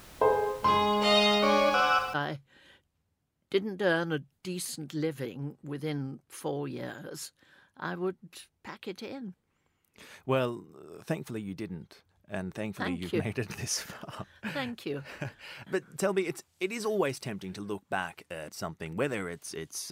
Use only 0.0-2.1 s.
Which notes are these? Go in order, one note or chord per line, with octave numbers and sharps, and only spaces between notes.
G#4 C5
G#3 G#4 C6
D#5 F5
D4 C#5 G#5
C5 F#5 D6 E6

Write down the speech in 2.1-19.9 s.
I didn't earn a decent living within four years, I would pack it in. Well, thankfully you didn't and thankfully Thank you've you. made it this far. Thank you. but tell me, it's it is always tempting to look back at something, whether it's it's